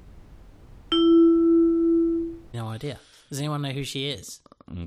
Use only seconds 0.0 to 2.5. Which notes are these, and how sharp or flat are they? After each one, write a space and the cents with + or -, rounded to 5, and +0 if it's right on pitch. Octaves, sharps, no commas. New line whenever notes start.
E4 +15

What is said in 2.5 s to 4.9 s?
no idea. Does anyone know who she is? I'm